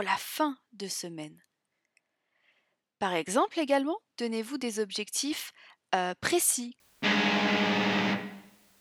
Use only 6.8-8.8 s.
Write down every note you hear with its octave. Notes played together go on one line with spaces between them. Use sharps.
G2 G#3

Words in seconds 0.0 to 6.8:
la fin de semaine. Par exemple également, donnez-vous des objectifs euh, précis